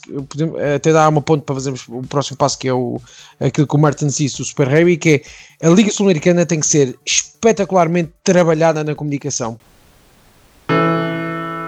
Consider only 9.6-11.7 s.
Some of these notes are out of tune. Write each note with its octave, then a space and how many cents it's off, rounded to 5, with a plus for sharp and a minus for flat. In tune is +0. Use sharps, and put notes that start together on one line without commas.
E3 +0 C#4 -45 A4 +0